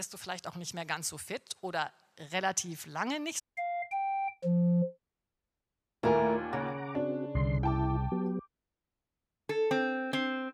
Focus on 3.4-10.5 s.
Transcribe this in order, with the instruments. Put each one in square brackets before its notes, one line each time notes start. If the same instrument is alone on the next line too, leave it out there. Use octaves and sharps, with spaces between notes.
[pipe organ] F5
G5
F3
[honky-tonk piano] D#2 A#2 G#5 [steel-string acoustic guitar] A3 E4 A#4
[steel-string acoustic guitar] C#3 [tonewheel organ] F#5 A#5 D6
[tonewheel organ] C4 F#4 [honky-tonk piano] D4
[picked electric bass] C2 [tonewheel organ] D3 C6
[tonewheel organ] E4 [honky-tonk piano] G5 A5 D6
[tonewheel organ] F#3 B3 G4
[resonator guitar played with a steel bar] A4
C4
C4